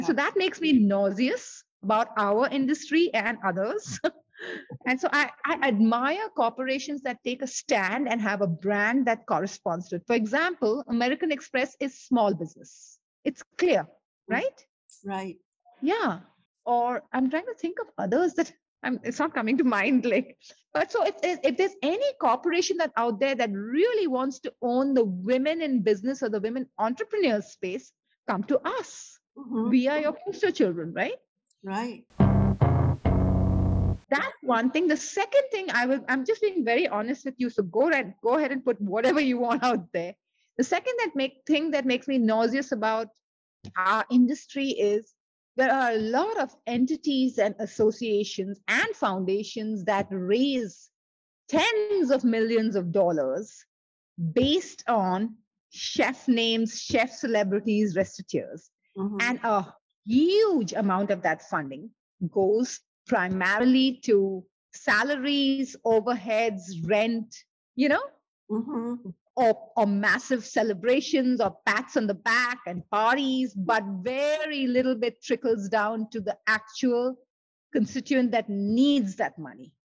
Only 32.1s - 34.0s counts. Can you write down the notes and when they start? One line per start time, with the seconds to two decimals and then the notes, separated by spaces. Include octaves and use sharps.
32.20 G#1 G2 C3 G3
32.61 F2 A#2 C#3
33.05 F#1 B1 F#2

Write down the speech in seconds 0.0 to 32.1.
And so that makes me nauseous about our industry and others. and so I, I admire corporations that take a stand and have a brand that corresponds to it. For example, American Express is small business. It's clear, right? Right. Yeah. Or I'm trying to think of others that I'm, it's not coming to mind. Like, but so if, if there's any corporation that out there that really wants to own the women in business or the women entrepreneur space, come to us. Mm-hmm. We are your poster children, right? Right.